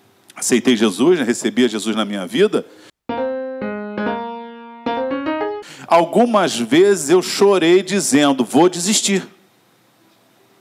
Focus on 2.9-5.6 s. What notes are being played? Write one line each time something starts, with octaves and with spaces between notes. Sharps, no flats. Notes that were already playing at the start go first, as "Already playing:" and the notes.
A#3
C4
G#3
G#3
A#3
A#3
C4
C#4
D#4
G#4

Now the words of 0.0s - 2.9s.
aceitei Jesus, né, recebi Jesus na minha vida,